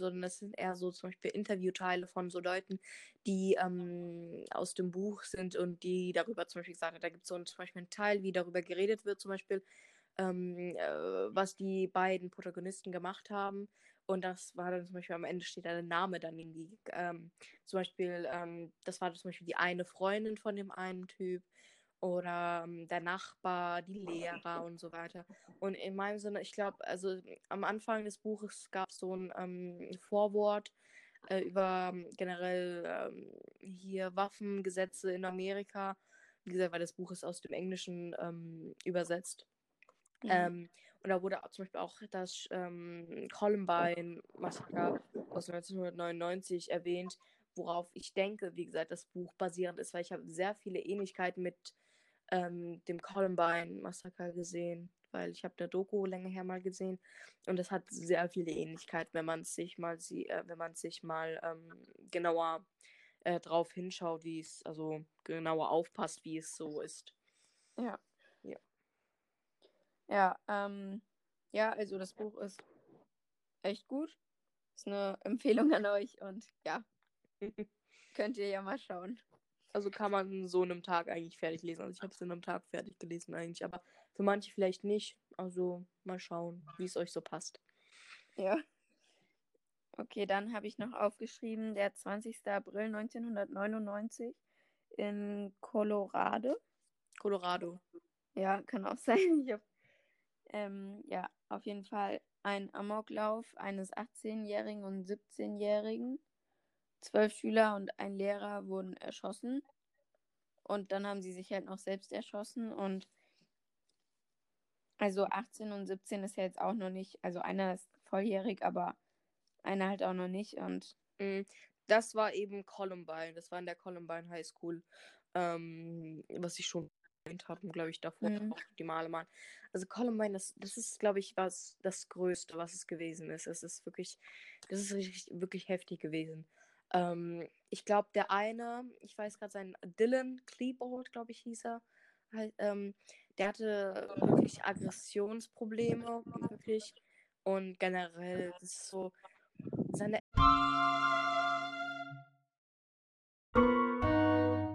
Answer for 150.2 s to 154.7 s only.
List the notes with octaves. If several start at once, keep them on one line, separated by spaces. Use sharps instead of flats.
C#3 F5 C6 D6 E6
B3 F4 A#4 C5 B5 C#6
G2 D#4 F#5